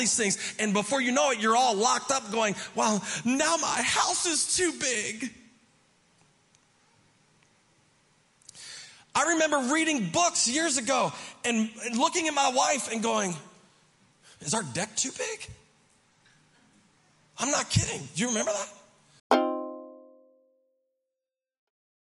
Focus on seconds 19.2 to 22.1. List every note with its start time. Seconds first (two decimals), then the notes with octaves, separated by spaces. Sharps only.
19.31 C4 D#4 F4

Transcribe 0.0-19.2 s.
these things. And before you know it, you're all locked up going, well, now my house is too big. I remember reading books years ago and looking at my wife and going, is our deck too big? I'm not kidding. Do you remember that?